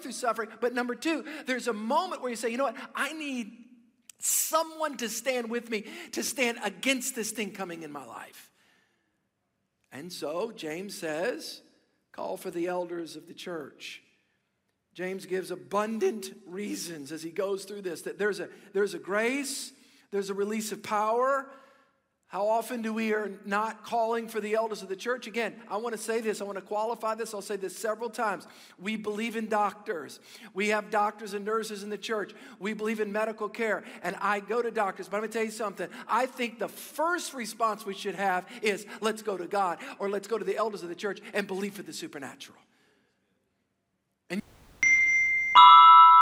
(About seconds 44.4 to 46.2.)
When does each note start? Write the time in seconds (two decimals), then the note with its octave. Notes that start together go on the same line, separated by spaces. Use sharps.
44.83 C7
45.55 B5 D6 E6